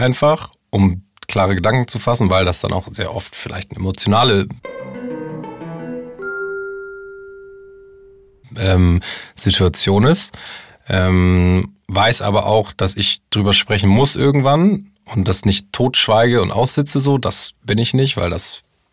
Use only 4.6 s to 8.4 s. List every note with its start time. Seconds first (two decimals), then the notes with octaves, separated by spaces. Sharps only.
4.65 C5
4.80 C2
4.94 B3
5.10 D#3
5.29 B1
5.44 A4
5.61 E3
5.79 B3
6.19 G4 F6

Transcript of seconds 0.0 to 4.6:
einfach, um klare Gedanken zu fassen, weil das dann auch sehr oft vielleicht eine emotionale